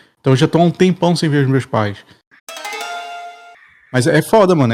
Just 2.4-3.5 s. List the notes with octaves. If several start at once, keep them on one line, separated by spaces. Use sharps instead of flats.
E5
D#4
G#4
A4
F5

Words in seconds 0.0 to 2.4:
Então eu já tô há um tempão sem ver os meus pais.